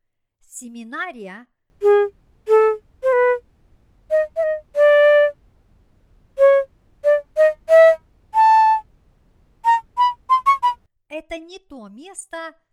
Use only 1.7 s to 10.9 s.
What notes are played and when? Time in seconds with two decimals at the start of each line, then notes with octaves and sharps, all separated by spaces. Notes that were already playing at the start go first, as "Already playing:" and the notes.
1.83 G#4
2.48 A4
3.03 C5
3.13 B4
4.11 D#5
4.37 E5
4.43 D#5
4.76 D5
6.39 C#5
7.04 D5
7.37 D#5
7.69 E5
8.35 A5
9.65 A#5
9.98 B5
10.30 C6
10.46 C#6
10.63 B5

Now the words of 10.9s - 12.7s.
это не то место,